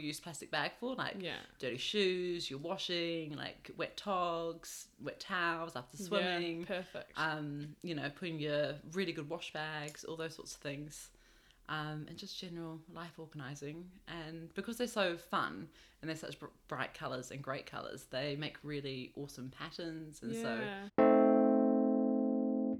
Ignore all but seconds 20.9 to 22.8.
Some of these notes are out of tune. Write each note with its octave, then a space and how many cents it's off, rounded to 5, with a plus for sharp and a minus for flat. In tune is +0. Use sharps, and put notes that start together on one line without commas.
A3 +0 C4 +0 D#4 +0